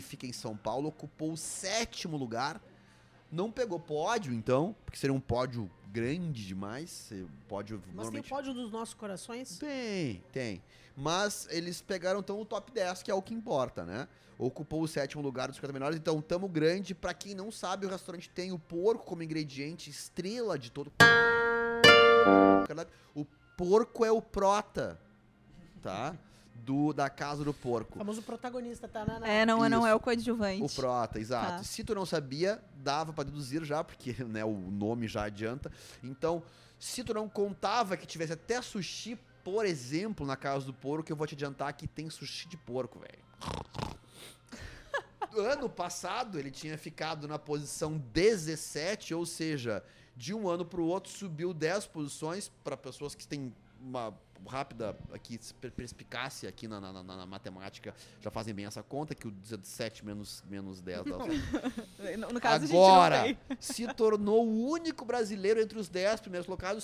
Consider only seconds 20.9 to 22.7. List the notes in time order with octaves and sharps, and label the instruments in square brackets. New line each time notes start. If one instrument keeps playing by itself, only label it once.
[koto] A#3
[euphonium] A#4 [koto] D5 F5
[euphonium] G2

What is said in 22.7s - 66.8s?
cardápio. O porco é o prota, tá? Do, da casa do O porco. famoso protagonista, tá? Na, na- É, não, não é o coadjuvante. O prota, exato. Tá. Se tu não sabia, dava pra deduzir já, porque né, o nome já adianta. Então, se tu não contava que tivesse até sushi, por exemplo, na casa do porco, eu vou te adiantar que tem sushi de porco, velho. ano passado ele tinha ficado na posição 17, ou seja, de um ano pro outro subiu 10 posições para pessoas que têm uma rápida aqui per- perspicácia aqui na, na- na- na matemática já fazem bem essa conta que o 17 menos menos 10 dá No, no caso, Agora, se tornou o único brasileiro entre os 10 primeiros colocados.